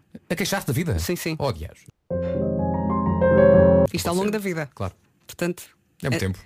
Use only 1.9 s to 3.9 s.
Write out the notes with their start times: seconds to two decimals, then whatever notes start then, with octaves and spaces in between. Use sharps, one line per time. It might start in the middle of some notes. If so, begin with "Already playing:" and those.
2.10 F2 C5
2.27 C#5
2.34 C3 D#3 G#3
2.41 D#5
2.57 F2 G#5
2.74 A#5
2.82 C3 D#3 G#3
2.90 C6
3.06 F2 A#5
3.21 C5
3.31 C3 D#3 G#3
3.38 C#5
3.54 F2 C#5